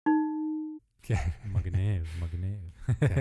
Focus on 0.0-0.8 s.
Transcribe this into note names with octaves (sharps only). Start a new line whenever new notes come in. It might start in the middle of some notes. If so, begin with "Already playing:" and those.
D#4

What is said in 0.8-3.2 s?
כן. מגניב, מגניב.